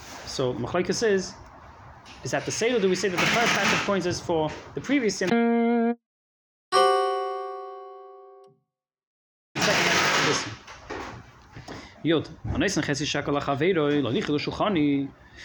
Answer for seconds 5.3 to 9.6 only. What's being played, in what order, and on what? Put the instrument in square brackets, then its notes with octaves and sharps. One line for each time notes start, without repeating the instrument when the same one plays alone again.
[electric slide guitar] A#3
[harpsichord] F#4 G4 C5 F#5